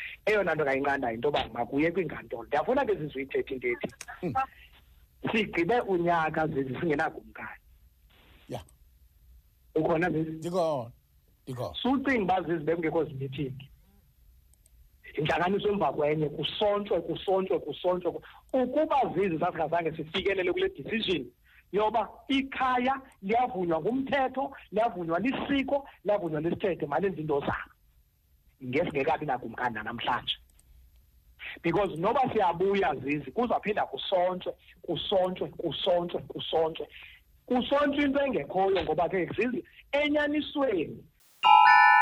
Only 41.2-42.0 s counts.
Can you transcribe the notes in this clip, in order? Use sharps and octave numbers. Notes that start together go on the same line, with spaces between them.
G#5 A5 B5 E6 D#7 F7
F#6 A6 C#7 D7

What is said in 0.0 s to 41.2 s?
Eyona nto kayinqanda yinto yoba makuye kwinkantolo. Ndiyafuna ke zizuyithetha into ethi sigqibe unyaka zizi singenakumkani ya. Ukhona zizi ndikhona sucinga uba zizi bekungekho zimithingi intlanganiso emva kwenye kusontshwe kusontshwe kusontshwe. Ukuba zizi sasingazange sifikelele kule decision yoba ikhaya liyavunywa ngumthetho liyavunywa lisiko liyavunywa lisithethe malenze into zabo. Ngesingekabi nakumkani nanamhlanje because noba siyabuya zizi kuzaphinda kusontshwe kusontshwe kusontshwe kusontshwe. Kusontshwe into engekhoyo ngoba ke zizi enyanisweni